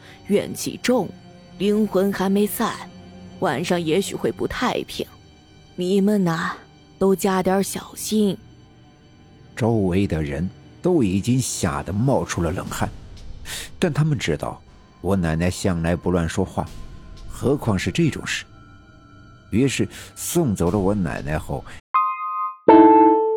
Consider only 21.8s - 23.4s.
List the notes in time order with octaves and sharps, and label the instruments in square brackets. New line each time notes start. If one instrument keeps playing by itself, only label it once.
[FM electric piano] C6 D#6
[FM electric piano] D#4 E4 [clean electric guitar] A4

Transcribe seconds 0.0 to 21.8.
怨气重，灵魂还没散，晚上也许会不太平。你们呐，都加点小心。周围的人都已经吓得冒出了冷汗，但他们知道我奶奶向来不乱说话，何况是这种事。于是送走了我奶奶后，